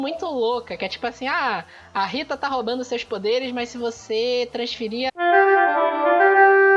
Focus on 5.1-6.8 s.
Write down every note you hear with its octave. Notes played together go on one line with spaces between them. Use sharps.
F4
G4
G4
F4
D4
E4
D4
F4
G4
G4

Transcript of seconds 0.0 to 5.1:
muito louca, que é tipo assim, ah, a Rita tá roubando seus poderes, mas se você transferir